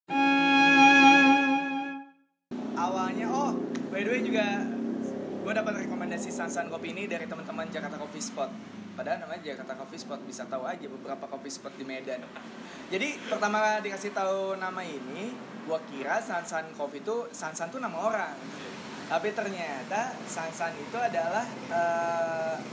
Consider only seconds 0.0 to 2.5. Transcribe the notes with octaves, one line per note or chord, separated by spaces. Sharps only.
C#4 G#5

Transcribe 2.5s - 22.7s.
awalnya oh by the way juga gue dapat rekomendasi Sansan Kopi ini dari teman-teman Jakarta Coffee Spot. Padahal namanya Jakarta Coffee Spot bisa tahu aja beberapa coffee spot di Medan. Jadi pertama dikasih tahu nama ini, gue kira Sansan Coffee itu Sansan tuh nama orang. Tapi ternyata Sansan itu adalah eh,